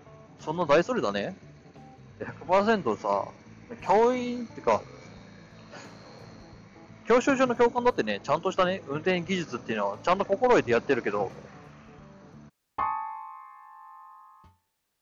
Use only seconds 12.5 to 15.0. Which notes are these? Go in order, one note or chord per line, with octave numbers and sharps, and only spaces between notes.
G#5 A5 C6 C#6 D#6